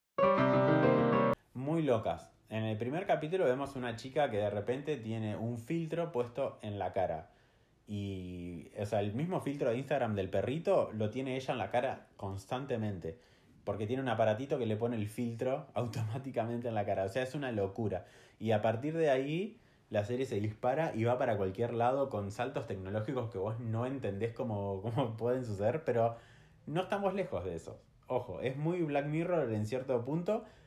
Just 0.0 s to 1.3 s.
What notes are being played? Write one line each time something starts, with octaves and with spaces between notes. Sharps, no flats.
G3 C#5 D5
C3
C3
D#3
A#3 C5
A#3
G3 C#5